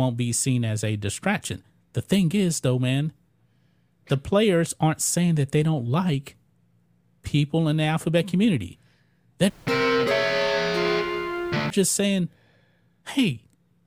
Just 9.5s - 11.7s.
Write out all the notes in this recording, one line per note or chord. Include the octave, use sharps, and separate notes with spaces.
C3 C4 A#4
G#4 C#5 E5
F4
D3 A3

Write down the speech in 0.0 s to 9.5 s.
won't be seen as a distraction. The thing is, though, man, the players aren't saying that they don't like people in the alphabet community. They're